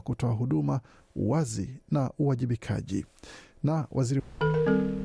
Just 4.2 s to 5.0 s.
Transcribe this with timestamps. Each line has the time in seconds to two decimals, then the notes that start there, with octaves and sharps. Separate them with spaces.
4.41 D#3 A4
4.54 A#4
4.66 G3 C4 A4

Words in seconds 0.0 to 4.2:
kutoa huduma, uwazi na uwajibikaji. Na waziri